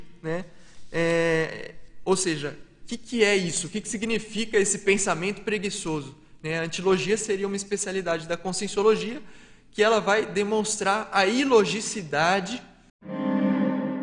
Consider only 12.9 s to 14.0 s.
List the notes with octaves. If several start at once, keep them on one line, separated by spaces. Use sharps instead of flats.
D#3 G3 G#3 C4 D4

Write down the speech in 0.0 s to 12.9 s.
Né? É, ou seja, o que, que, é isso? O que, que significa esse pensamento preguiçoso? Né? A antilogia seria uma especialidade da conscienciologia que ela vai demonstrar a ilogicidade